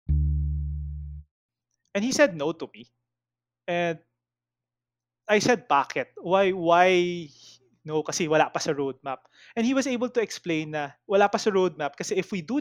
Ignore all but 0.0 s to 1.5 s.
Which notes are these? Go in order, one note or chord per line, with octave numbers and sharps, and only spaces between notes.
D2